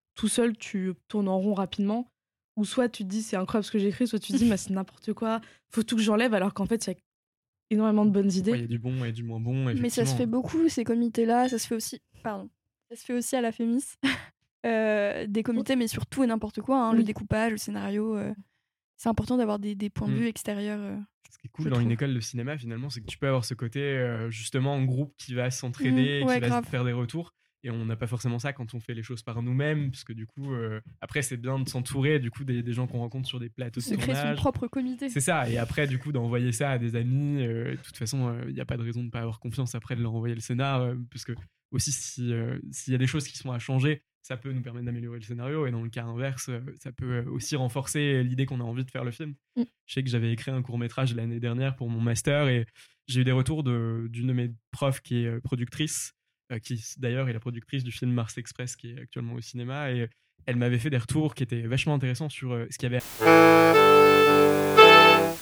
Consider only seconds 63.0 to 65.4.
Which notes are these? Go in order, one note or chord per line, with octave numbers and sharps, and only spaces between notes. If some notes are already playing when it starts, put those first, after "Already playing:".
A2
E3
G2 D3 A4
G2 D3
G2 E3 A4